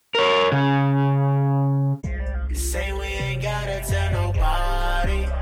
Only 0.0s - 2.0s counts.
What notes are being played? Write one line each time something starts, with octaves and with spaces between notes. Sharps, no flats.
A#4 C#5
C#3 C#4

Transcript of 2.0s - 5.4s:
Say we ain't gotta tell nobody.